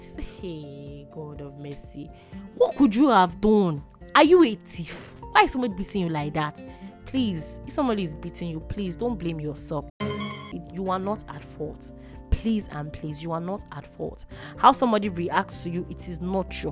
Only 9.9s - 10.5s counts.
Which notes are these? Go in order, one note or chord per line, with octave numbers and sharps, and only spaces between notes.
F#2 C#3 G#3 C6
C6
C#6
C6